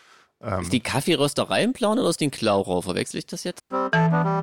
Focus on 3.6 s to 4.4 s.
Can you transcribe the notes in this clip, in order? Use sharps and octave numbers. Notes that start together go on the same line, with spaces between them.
G3 C4
E3 A4
B3 D4
G3